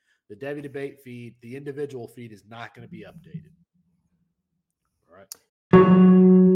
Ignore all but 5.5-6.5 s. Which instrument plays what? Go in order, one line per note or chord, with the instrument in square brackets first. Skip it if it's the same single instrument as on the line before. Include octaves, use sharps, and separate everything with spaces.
[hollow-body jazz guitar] F#3